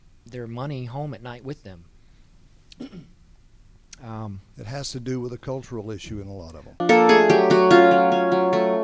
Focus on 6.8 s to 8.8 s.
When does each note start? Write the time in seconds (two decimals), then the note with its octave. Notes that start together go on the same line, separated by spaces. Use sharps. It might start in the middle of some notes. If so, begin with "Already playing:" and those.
Already playing: F3 D4
6.89 A#3 A4
7.09 A3 G#4
7.30 F#3 G4
7.50 F#3 F#4
7.71 C#4 F4
7.91 F#3
8.12 C#4
8.32 F#3
8.53 A3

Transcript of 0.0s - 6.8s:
their money home at night with them. Um, it has to do with a cultural issue in a lot of them.